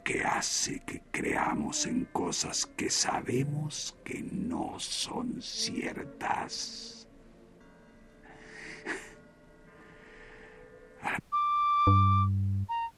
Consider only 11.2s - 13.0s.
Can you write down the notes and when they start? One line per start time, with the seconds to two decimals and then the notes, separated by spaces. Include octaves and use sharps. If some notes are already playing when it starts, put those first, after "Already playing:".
11.32 D6
11.87 G2
12.69 A#5